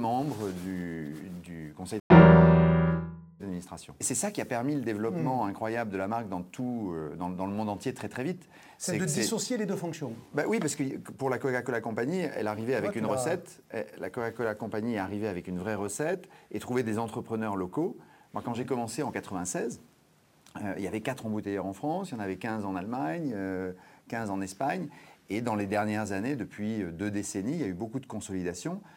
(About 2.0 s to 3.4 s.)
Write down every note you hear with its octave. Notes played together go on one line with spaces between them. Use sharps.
E2 F#3 G3 A#4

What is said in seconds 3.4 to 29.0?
d'administration. Et c'est ça qui a permis le développement hmm. incroyable de la marque dans, tout, euh, dans, le monde entier très très vite. C'est de dissocier les deux fonctions. Bah oui, parce que pour la Coca-Cola Company, elle arrivait avec une recette. La Coca-Cola Company est arrivée avec une vraie recette et trouvait des entrepreneurs locaux. Moi, quand j'ai commencé en 96, euh, il y avait 4 embouteilleurs en France, il y en avait 15 en Allemagne, 15 euh, en Espagne. Et dans les dernières années, depuis deux décennies, il y a eu beaucoup de consolidation